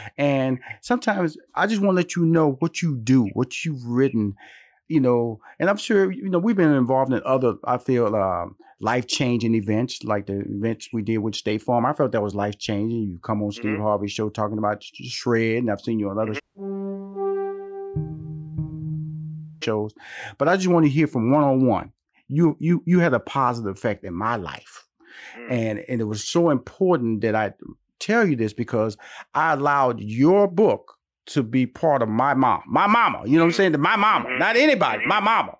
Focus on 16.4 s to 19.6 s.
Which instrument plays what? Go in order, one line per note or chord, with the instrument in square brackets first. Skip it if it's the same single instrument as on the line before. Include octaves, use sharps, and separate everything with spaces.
[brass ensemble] G3
G4
[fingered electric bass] D#3
D#3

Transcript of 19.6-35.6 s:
shows, but I just want to hear from one on one. You, you, you had a positive effect in my life. Mm-hmm. And, and it was so important that I tell you this because I allowed your book to be part of my mom, my mama. You know what I'm saying? My mama, mm-hmm. not anybody, my mama.